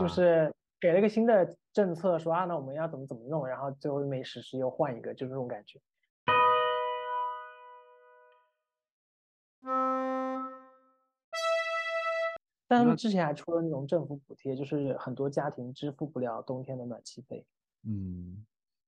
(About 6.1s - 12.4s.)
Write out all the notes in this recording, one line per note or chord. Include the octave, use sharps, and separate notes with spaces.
B4 D#5
C4
E5